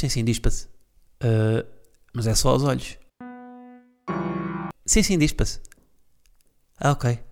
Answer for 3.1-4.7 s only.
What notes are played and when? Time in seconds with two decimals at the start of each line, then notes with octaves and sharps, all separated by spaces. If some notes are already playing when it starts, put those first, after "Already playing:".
3.20 B3
4.08 C#2 E3 F#3 G3 F4 C#6